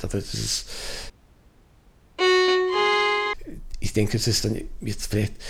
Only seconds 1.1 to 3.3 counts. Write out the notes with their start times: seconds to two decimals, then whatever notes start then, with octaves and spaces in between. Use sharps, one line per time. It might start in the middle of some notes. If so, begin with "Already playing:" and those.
2.20 F#4
2.70 G#4 C6